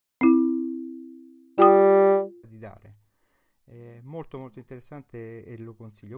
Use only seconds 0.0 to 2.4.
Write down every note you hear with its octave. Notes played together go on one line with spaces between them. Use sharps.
C4 E4
G3 F4 G5 D#6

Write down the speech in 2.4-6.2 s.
di dare. È molto molto interessante e lo consiglio.